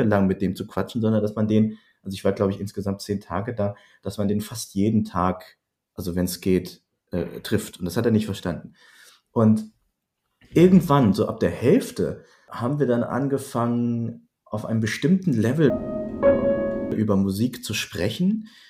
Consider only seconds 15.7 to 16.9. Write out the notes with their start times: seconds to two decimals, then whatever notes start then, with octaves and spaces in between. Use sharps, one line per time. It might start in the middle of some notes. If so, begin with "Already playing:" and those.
Already playing: D#5
16.23 C#5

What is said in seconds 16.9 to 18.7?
über Musik zu sprechen,